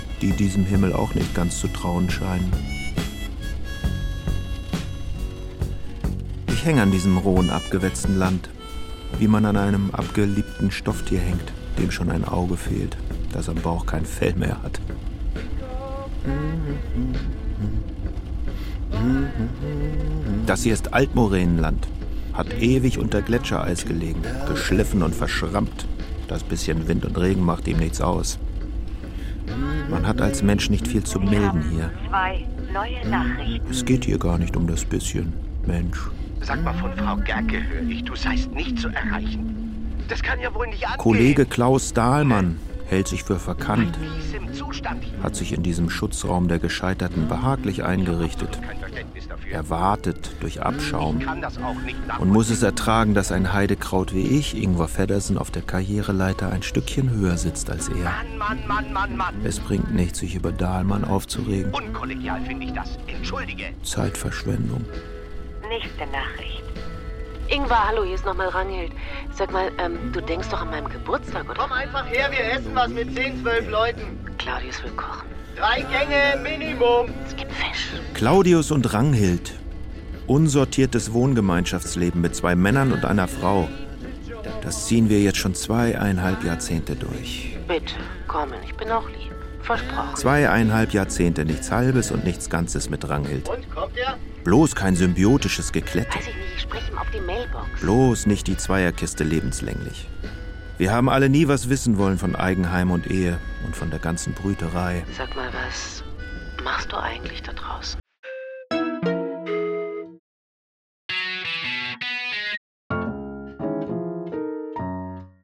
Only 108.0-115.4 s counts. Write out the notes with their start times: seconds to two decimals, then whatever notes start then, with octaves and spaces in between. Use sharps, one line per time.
108.24 C5
108.71 B3 D#4 E4 E6 G#6
109.02 F3 C#4 A#4
109.47 G#4
111.10 F#3
111.45 E3
111.65 B2
112.02 B3
112.32 G#3
112.90 F2 A3 A4 C#6 F6
113.07 C#2
113.59 D#3 E3 G#3 C#4
113.88 E3 F3 G#4
114.32 D#4 A4 A#4
114.76 F#2 A#5